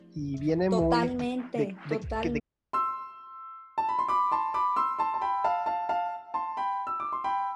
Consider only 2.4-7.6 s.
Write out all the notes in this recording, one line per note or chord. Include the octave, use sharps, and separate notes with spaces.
C6 E6
A5
B5
C6
B5 D6
A5 C6
B5 D6
C6 E6
A5 C6
A5
G5 B5
F5 A5
F5 A5
F5 A5
A5 C6
G5 B5
E6
D6
C6
G5 B5